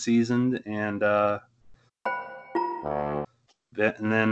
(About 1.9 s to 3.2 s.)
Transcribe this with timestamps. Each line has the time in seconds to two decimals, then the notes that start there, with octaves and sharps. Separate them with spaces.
2.05 C5 G5 B5
2.55 F4 A#5
2.83 D2